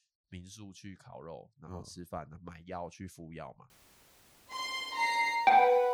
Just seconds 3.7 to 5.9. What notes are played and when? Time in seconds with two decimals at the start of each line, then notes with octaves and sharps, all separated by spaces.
4.52 C6
4.96 A#5 C7
5.47 B4 F#5 G5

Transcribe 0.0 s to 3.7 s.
民宿去烤肉，然后嗯吃饭，买药去敷药嘛。